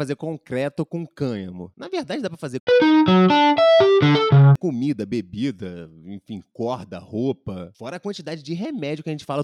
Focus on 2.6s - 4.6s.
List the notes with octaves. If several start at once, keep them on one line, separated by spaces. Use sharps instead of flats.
B4
D#4
F#3
D4
E5
G4
D3
A4
C#3